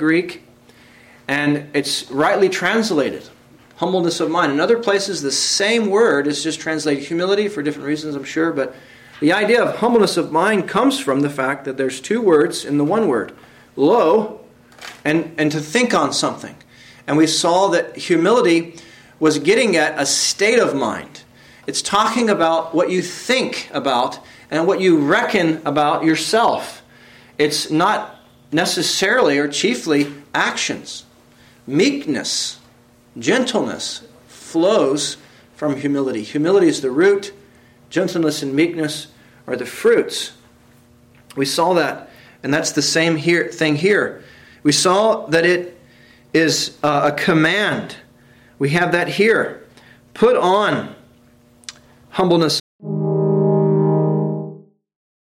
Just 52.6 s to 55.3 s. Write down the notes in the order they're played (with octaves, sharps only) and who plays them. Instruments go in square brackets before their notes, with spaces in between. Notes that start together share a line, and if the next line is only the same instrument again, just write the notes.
[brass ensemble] D#3 G3 G#3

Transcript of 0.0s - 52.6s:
Greek, and it's rightly translated humbleness of mind. In other places, the same word is just translated humility for different reasons, I'm sure, but the idea of humbleness of mind comes from the fact that there's two words in the one word low and, and to think on something. And we saw that humility was getting at a state of mind. It's talking about what you think about and what you reckon about yourself. It's not necessarily or chiefly actions. Meekness, gentleness flows from humility. Humility is the root, gentleness and meekness are the fruits. We saw that, and that's the same here, thing here. We saw that it is uh, a command. We have that here. Put on humbleness